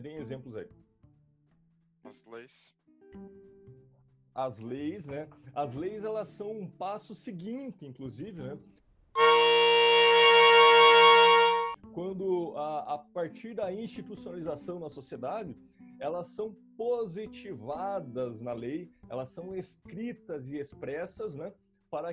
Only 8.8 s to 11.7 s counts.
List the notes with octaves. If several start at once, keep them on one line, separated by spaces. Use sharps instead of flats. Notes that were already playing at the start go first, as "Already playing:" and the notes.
A#4 C#6